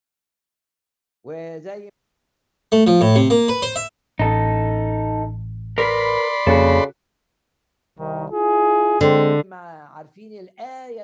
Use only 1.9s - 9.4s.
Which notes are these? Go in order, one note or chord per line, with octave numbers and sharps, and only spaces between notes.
A3
F3
A2
C3
A#3
B4
C5
E5
A1 D#4 A4
A#4 B4 D5 B5 C6
F2 C#3 A#3 F#4 A4
C2 D#3
E4 F4 G#4
D3 G#3 C4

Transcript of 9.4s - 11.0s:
ما عارفين الآية